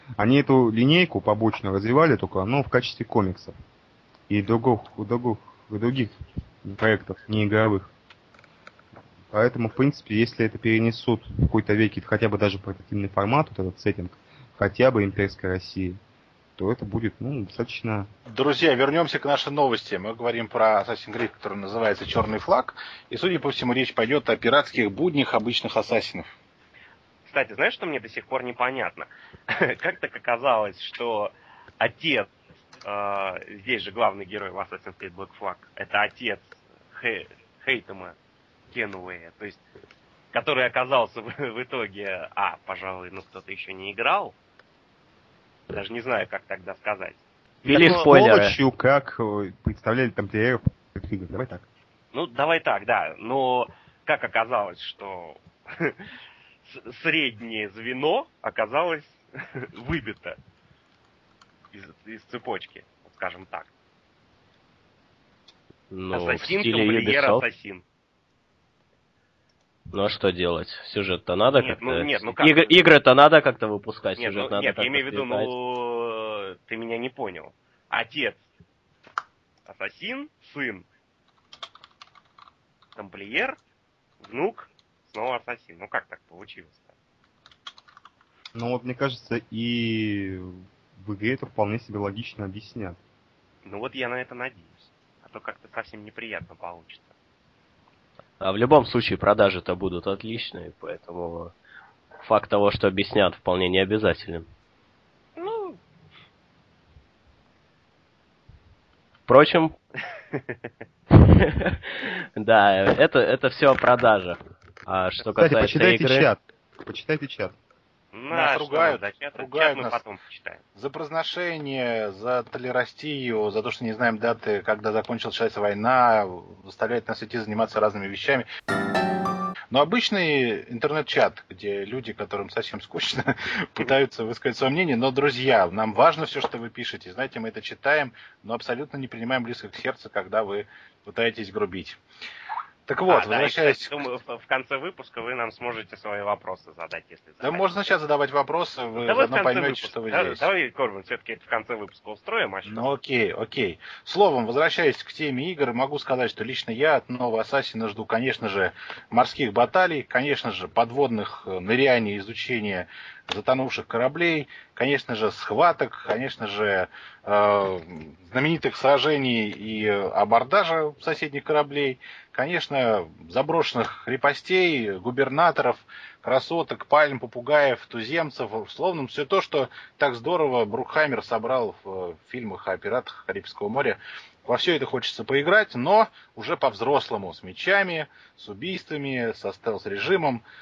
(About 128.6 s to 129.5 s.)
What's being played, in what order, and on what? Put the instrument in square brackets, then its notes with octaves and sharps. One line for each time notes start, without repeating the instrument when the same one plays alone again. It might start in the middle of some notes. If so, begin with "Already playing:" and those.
[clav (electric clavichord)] A1 G2 E4 [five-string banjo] F5 [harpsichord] A5 D6 [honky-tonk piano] A6 A#6
[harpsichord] F#3 [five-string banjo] E5 G5 A5
[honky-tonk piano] D6